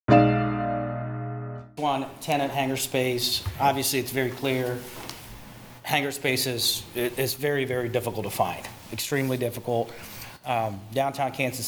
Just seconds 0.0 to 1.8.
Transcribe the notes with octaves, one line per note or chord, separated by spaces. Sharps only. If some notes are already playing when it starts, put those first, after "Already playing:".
B1 G#3 D#4 D5 F5 E7